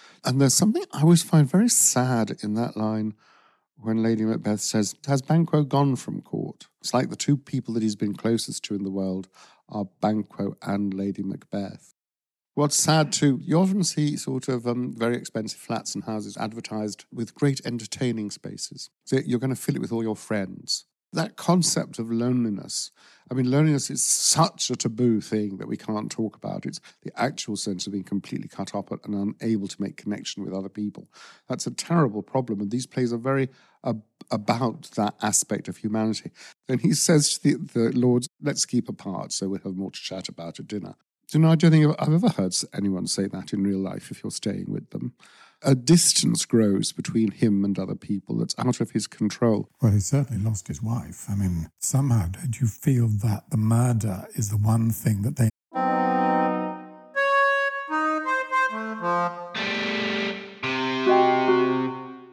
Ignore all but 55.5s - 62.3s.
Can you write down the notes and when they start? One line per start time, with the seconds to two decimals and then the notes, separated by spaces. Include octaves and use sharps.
55.75 F#3 B3 C4 D#4
57.16 C#5
57.90 D#4
58.25 C5
58.51 C5
58.71 A3
59.00 F3
59.55 G3 A3
60.63 C3
61.06 F#4 D#5 G5
61.48 F#4